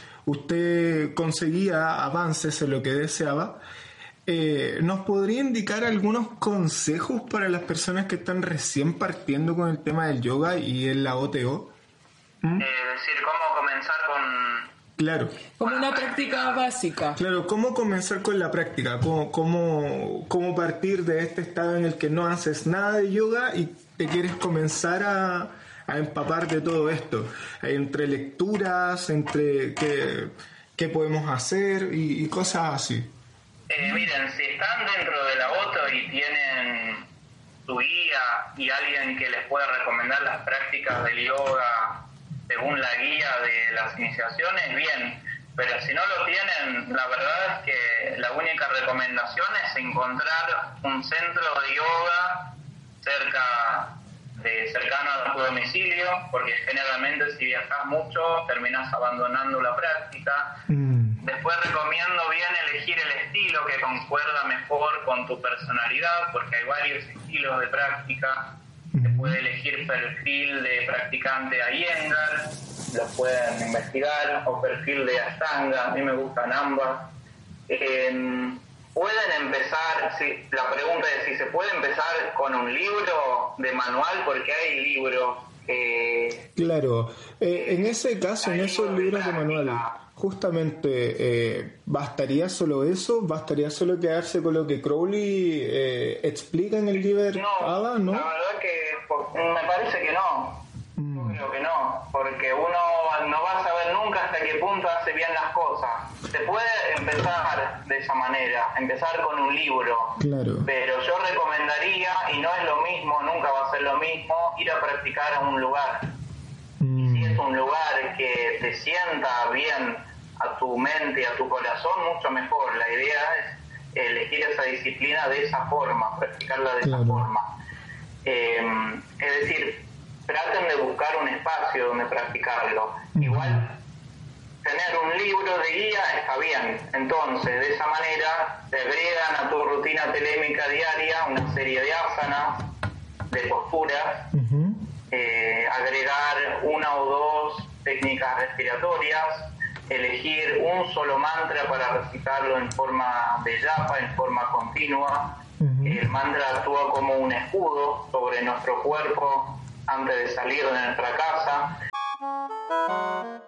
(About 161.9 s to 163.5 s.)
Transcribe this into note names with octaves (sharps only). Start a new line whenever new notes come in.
G#5 C#6 D6
C#4
A4
E4 B4 E5
F#3 G#3 F#5
A#3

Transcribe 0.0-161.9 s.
usted conseguía avances en lo que deseaba eh, ¿nos podría indicar algunos consejos para las personas que están recién partiendo con el tema del yoga y en la OTO? ¿Mm? Eh, decir, cómo comenzar con... Claro. Como una práctica básica. Claro, ¿cómo comenzar con la práctica? ¿Cómo, cómo, cómo partir de este estado en el que no haces nada de yoga y te quieres comenzar a, a empapar de todo esto? Entre lecturas, entre qué, qué podemos hacer y cosas así. Eh, miren, si están dentro de la OTO y tienen su guía y alguien que les pueda recomendar las prácticas del yoga según la guía de las iniciaciones, bien. Pero si no lo tienen, la verdad es que la única recomendación es encontrar un centro de yoga cerca de, cercano a tu domicilio, porque generalmente si viajas mucho terminas abandonando la práctica. Mm. Después recomiendo bien elegir el estilo que concuerda mejor con tu personalidad, porque hay varios estilos de práctica. Se puede elegir perfil de practicante Iyengar, lo pueden investigar, o perfil de Ashtanga, a mí me gustan ambas. Eh, pueden empezar, si, la pregunta es si se puede empezar con un libro de manual, porque hay libros que... Claro, eh, en ese caso, en esos libros de manual, justamente, eh, ¿bastaría solo eso? ¿Bastaría solo quedarse con lo que Crowley eh, explica en el libro no, ¿no? La verdad que me parece que no. Mm. Creo que no, porque uno no va a saber nunca hasta qué punto hace bien las cosas. Se puede empezar de esa manera, empezar con un libro, claro. pero yo recomendaría, y no es lo mismo, nunca va a ser lo mismo, ir a practicar a un lugar. Y mm. si es un lugar que te sienta bien a tu mente, a tu corazón, mucho mejor. La idea es elegir esa disciplina de esa forma, practicarla de esa forma. Eh, es decir, traten de buscar un espacio donde practicarlo. Igual tener un libro de guía está bien. Entonces, de esa manera, te agregan a tu rutina telémica diaria una serie de asanas, de posturas, eh, agregar una o dos técnicas respiratorias, elegir un solo mantra para recitarlo en forma de yapa, en forma continua. El mantra actúa como un escudo sobre nuestro cuerpo antes de salir de nuestra casa,